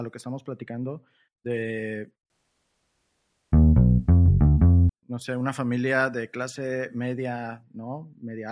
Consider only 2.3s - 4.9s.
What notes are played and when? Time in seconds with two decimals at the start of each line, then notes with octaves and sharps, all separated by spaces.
3.53 D#2
3.76 B1
4.09 F2
4.26 F#1
4.41 D2
4.61 F2